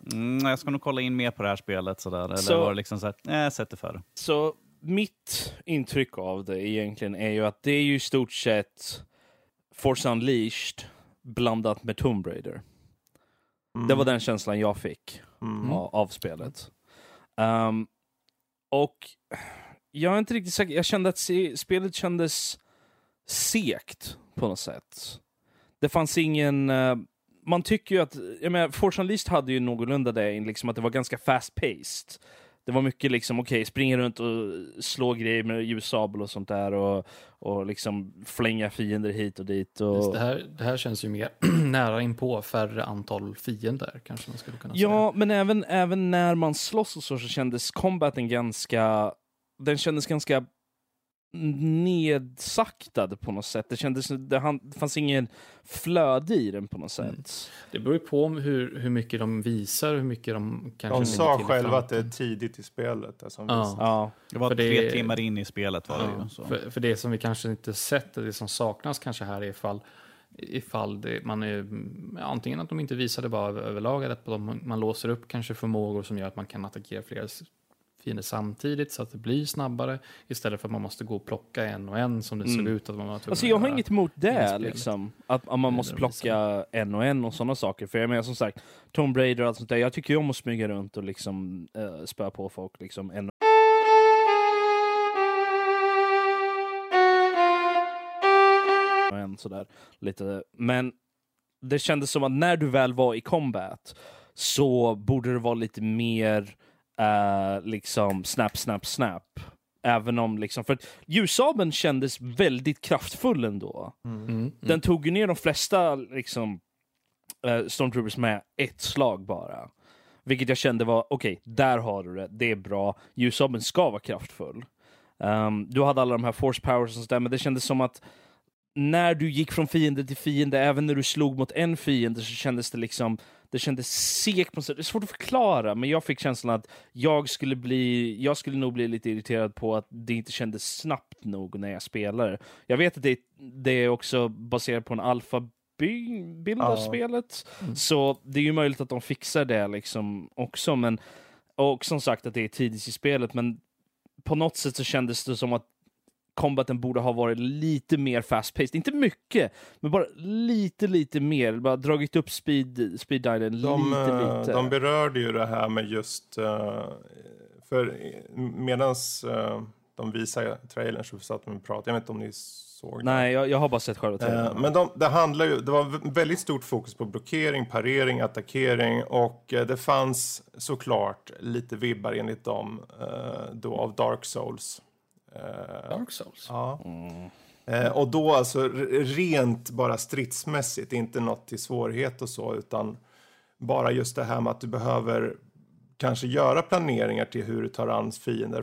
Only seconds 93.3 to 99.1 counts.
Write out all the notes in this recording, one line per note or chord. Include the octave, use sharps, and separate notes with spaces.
A4
A4
G#4
G4
F#4
F4
G4
G4